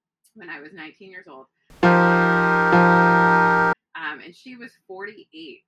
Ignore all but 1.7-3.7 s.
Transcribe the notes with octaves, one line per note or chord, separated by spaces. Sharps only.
F3 D#4 G4 A#4
F3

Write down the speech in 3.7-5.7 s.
um, and she was 48.